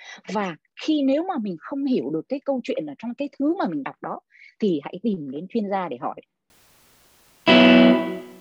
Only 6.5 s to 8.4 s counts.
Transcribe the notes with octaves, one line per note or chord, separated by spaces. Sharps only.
F#3 B3 E4